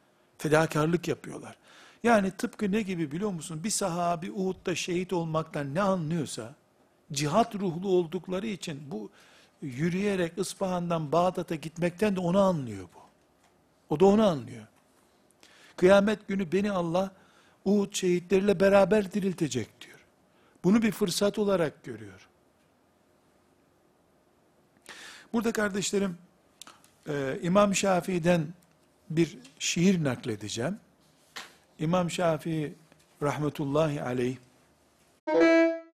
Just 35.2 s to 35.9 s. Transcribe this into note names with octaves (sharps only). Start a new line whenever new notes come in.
D#4
E3
E4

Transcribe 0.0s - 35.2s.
Fedakarlık yapıyorlar. Yani tıpkı ne gibi biliyor musun? Bir sahabi Uhud'da şehit olmaktan ne anlıyorsa, cihat ruhlu oldukları için bu yürüyerek İspahan'dan Bağdat'a gitmekten de onu anlıyor bu. O da onu anlıyor. Kıyamet günü beni Allah Uhud şehitleriyle beraber diriltecek diyor. Bunu bir fırsat olarak görüyor. Burada kardeşlerim, e, İmam Şafii'den bir şiir nakledeceğim. İmam Şafii rahmetullahi aleyh,